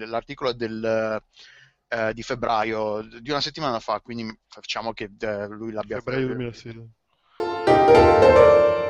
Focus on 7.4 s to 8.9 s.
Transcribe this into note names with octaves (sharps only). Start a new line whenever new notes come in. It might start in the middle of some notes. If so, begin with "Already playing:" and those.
Already playing: F4 A4
D#4 G4
A#4
F4 A4
A4 C5
A#4 D5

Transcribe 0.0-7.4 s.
L'articolo è del, eh, di febbraio, di una settimana fa, quindi facciamo che eh, lui l'abbia febbraio 2006